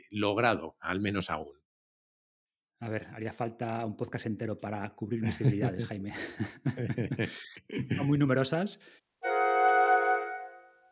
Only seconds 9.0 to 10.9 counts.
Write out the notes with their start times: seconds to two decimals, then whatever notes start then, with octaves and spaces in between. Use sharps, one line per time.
9.24 F4 G#4 A#4 C5 F#5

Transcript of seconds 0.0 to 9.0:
logrado, al menos aún? A ver, haría falta un podcast entero para cubrir mis debilidades, Jaime. Son muy numerosas